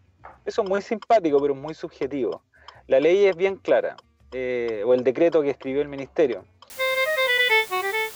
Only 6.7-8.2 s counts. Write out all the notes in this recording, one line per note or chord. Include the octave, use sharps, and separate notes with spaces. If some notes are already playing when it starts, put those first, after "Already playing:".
C5
C5
D#5
C5
B4
B4
A4
F#4
G4
A4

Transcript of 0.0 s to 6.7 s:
Eso es muy simpático, pero muy subjetivo. La ley es bien clara, eh, o el decreto que escribió el ministerio.